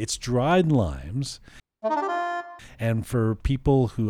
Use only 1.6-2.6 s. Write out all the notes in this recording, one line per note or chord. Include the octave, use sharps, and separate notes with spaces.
A3
D#4
D4
G4
F4